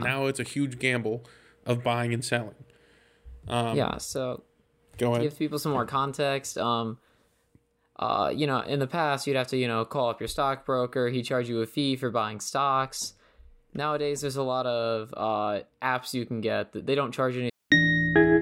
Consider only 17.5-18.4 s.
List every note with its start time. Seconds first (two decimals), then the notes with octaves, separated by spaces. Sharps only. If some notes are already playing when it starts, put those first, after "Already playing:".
17.72 D1 E3 D4 A#6
18.16 E4 G#4 G#6